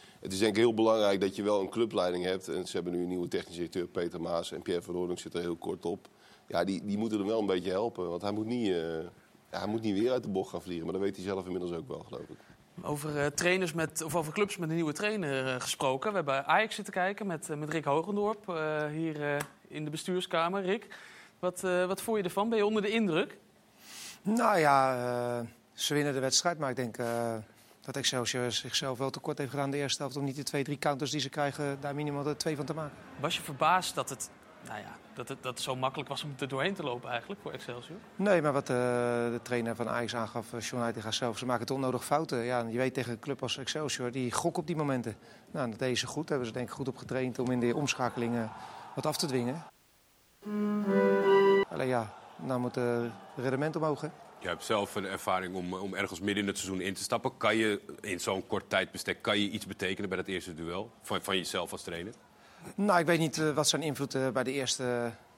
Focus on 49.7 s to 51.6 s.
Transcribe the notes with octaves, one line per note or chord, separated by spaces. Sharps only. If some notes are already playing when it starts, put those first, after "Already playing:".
G#3
G3 B4
G4 B5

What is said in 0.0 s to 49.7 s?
het is denk ik heel belangrijk dat je wel een clubleiding hebt. En ze hebben nu een nieuwe technisch directeur, Peter Maas. En Pierre van zit er heel kort op. Ja, die, die moeten hem wel een beetje helpen. Want hij moet niet, hij moet niet weer uit de bocht gaan vliegen. Maar dat weet hij zelf inmiddels ook wel, geloof ik. Over, uh, trainers met, of over clubs met een nieuwe trainer uh, gesproken. We hebben Ajax zitten kijken met, uh, met Rick Hogendorp hier in de bestuurskamer. Rick, wat, wat voel je ervan? Ben je onder de indruk? Nou ja, ze winnen de wedstrijd. Maar ik denk dat Excelsior zichzelf wel tekort heeft gedaan de eerste helft... om niet de twee, drie counters die ze krijgen daar minimaal twee van te maken. Was je verbaasd dat het nou ja, dat het, dat zo makkelijk was om er doorheen te lopen eigenlijk voor Excelsior? Nee, maar wat uh, de trainer van Ajax aangaf, uh, John Heitinga zelf, ze maken te onnodig fouten. Ja, je weet tegen een club als Excelsior, die gok op die momenten. Nou, dat deden ze goed, hebben ze denk ik goed op getraind om in de omschakelingen wat af te dwingen.